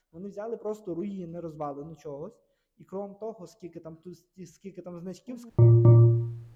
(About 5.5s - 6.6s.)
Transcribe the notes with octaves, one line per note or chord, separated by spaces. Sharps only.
A#2
A#2